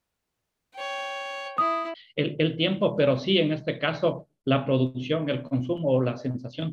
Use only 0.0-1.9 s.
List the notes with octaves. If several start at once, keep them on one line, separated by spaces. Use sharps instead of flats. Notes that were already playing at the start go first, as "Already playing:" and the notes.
C#5 G5
E4 D#6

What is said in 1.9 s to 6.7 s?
el, el, tiempo, pero sí en este caso la producción, el consumo o la sensación